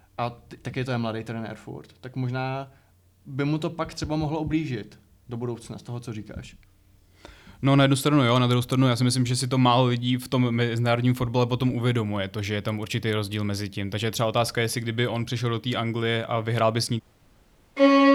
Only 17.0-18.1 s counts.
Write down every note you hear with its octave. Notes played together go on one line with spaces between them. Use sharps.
C#4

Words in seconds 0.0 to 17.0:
a t- taky to je mladý trenér furt, tak možná by mu to pak třeba mohlo ublížit do budoucna z toho, co říkáš. No na jednu stranu jo, na druhou stranu já si myslím, že si to málo lidí v tom mezinárodním fotbale potom uvědomuje, to, že je tam určitý rozdíl mezi tím. Takže třeba otázka, jestli kdyby on přišel do té Anglie a vyhrál by s ní